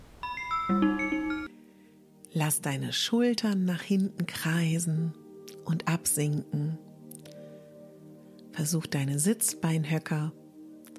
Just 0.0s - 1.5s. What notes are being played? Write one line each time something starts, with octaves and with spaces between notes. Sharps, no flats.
B5
C7
E6
G3
D#4
C#7
D#4
F6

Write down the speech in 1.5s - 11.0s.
Lass deine Schultern nach hinten kreisen und absinken. Versuch deine Sitzbeinhöcker